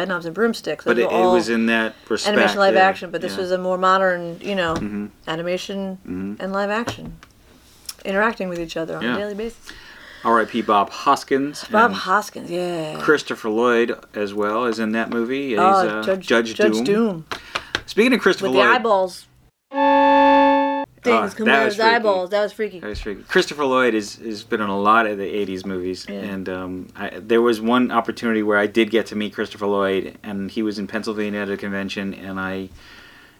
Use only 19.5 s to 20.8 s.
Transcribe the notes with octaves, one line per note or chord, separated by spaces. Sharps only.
C#4 A5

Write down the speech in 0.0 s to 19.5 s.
Bedknobs and Broomsticks. but it, it was in that respect. animation live yeah, action. But this yeah. was a more modern, you know, Mhm. animation Mhm. and live action, interacting with each other on a daily basis. R.I.P. Bob Hoskins. Bob Hoskins, yeah. Christopher Lloyd as well is in that movie. He's oh, uh, Judge, Judge, Judge Doom. Doom. Speaking of Christopher with the eyeballs